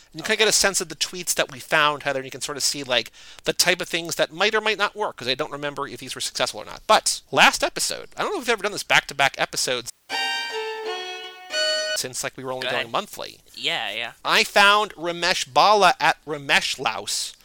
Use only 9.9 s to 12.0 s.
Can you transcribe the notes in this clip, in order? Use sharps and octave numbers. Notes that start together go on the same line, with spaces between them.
G5 A#5
A4
F#4
D#5 F#6